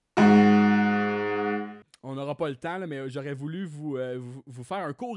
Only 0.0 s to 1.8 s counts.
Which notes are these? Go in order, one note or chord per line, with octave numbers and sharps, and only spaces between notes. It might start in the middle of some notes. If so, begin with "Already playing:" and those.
G#2 F#4